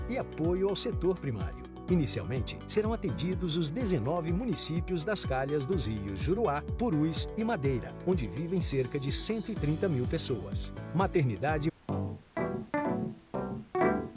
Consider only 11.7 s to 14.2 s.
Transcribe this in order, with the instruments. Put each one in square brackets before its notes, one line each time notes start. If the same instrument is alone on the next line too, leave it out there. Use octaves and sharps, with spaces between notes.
[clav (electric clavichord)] G1 G2 D3
E2 B2 G3 B3 E4
D4
B1 A2 F#3 B3 E4
C2 C3 G3 B3
F#4
D2 D3 G3 B3 E4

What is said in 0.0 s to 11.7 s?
e apoio ao setor primário. Inicialmente, serão atendidos os 19 municípios das calhas dos rios Juruá, Purus e Madeira, onde vivem cerca de 130 mil pessoas. Maternidade